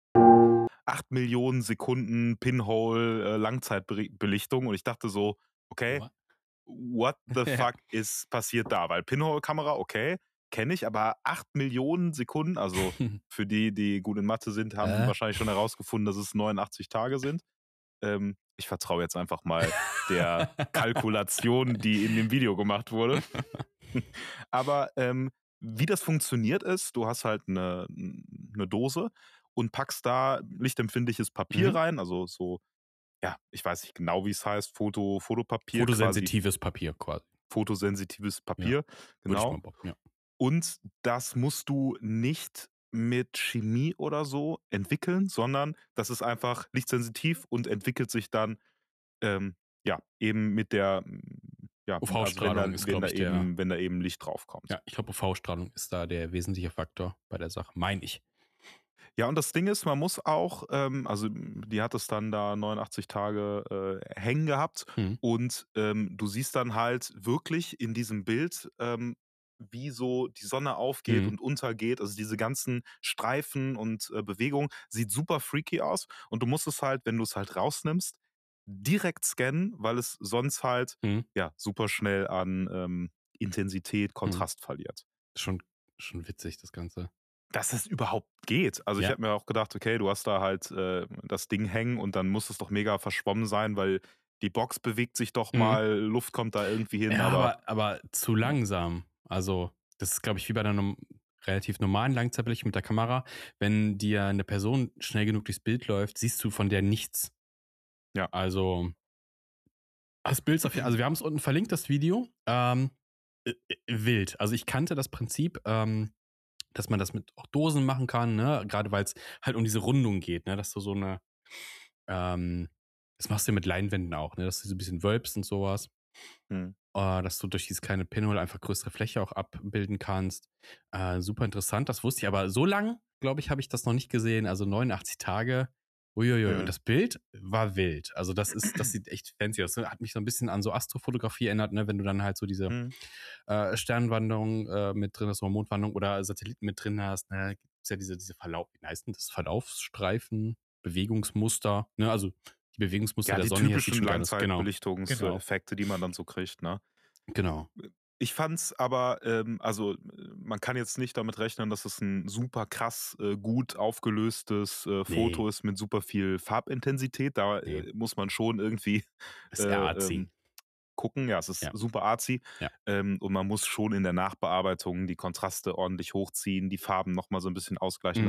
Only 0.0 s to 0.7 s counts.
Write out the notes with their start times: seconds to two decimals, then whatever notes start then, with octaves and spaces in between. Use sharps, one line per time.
0.15 A#2 G5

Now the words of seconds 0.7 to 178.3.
8 Millionen Sekunden Pinhole äh, Langzeitbelichtung und ich dachte so, okay, What? What the fuck ist passiert da? Weil Pinhole-Kamera, okay, kenne ich, aber 8 Millionen Sekunden, also für die, die gut in Mathe sind, haben äh? wahrscheinlich schon herausgefunden, dass es 89 Tage sind. Ähm, ich vertraue jetzt einfach mal der Kalkulation, die in dem Video gemacht wurde. aber ähm, wie das funktioniert ist, du hast halt eine, eine Dose und packst da lichtempfindliches Papier mhm. rein, also so ja, ich weiß nicht genau, wie es heißt, Foto, Fotopapier. Fotosensitives quasi. Papier quasi. Fotosensitives Papier, ja, genau. Ja. Und das musst du nicht mit Chemie oder so entwickeln, sondern das ist einfach lichtsensitiv und entwickelt sich dann ähm, ja eben mit der ja, UV-Strahlung also ist, wenn da, eben, wenn da eben Licht draufkommt. Ja, ich glaube, UV-Strahlung ist da der wesentliche Faktor bei der Sache, meine ich. Ja, und das Ding ist, man muss auch, ähm, also die hat es dann da 89 Tage äh, hängen gehabt mhm. und ähm, du siehst dann halt wirklich in diesem Bild, ähm, wie so die Sonne aufgeht mhm. und untergeht. Also diese ganzen Streifen und äh, Bewegungen sieht super freaky aus und du musst es halt, wenn du es halt rausnimmst, direkt scannen, weil es sonst halt mhm. ja super schnell an ähm, Intensität, mhm. Kontrast verliert. Schon, schon witzig, das Ganze dass es überhaupt geht. Also ja. ich habe mir auch gedacht, okay, du hast da halt äh, das Ding hängen und dann muss es doch mega verschwommen sein, weil die Box bewegt sich doch mhm. mal, Luft kommt da irgendwie hin. Ja, aber, aber, aber, zu langsam. Also das ist, glaube ich, wie bei einer relativ normalen Langzeitbelichtung mit der Kamera, wenn dir eine Person schnell genug durchs Bild läuft, siehst du von der nichts. Ja. Also das Bild ist auf jeden Also wir haben es unten verlinkt, das Video. Ähm, äh, äh, wild. Also ich kannte das Prinzip, ähm, dass man das mit auch Dosen machen kann, ne? Gerade weil es halt um diese Rundung geht, ne? Dass du so eine, ähm, das machst du mit Leinwänden auch, ne? Dass du so ein bisschen wölbst und sowas. Hm. Uh, dass du durch dieses kleine Pinhole einfach größere Fläche auch abbilden kannst. Uh, super interessant, das wusste ich, aber so lang, glaube ich, habe ich das noch nicht gesehen. Also 89 Tage Uiuiui, und das Bild war wild. Also das ist, das sieht echt fancy aus. Hat mich so ein bisschen an so Astrofotografie erinnert, ne? wenn du dann halt so diese mhm. äh, Sternwanderung äh, mit drin hast, oder Mondwanderung oder Satelliten mit drin hast. Ne? Gibt's ja diese, diese Verlauf, wie heißt denn das? Verlaufsstreifen, Bewegungsmuster, ne? Also die Bewegungsmuster ja, der die Sonne typischen genau. Langzeitbelichtungseffekte, genau. die man dann so kriegt, ne? Genau. Ich fand's aber, ähm, also man kann jetzt nicht damit rechnen, dass es ein super krass äh, gut aufgelöstes äh, Foto nee. ist mit super viel Farbintensität. Da nee. äh, muss man schon irgendwie äh, ähm, gucken. Ja, es ist ja. super arzi. Ja. Ähm, und man muss schon in der Nachbearbeitung die Kontraste ordentlich hochziehen, die Farben nochmal so ein bisschen ausgleichen, mhm.